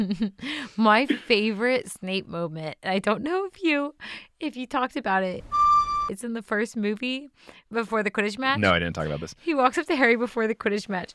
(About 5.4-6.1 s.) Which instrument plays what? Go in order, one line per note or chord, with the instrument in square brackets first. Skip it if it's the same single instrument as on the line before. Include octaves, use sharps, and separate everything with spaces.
[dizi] D6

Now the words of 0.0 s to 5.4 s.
My favorite Snape moment, I don't know if you if you talked about it.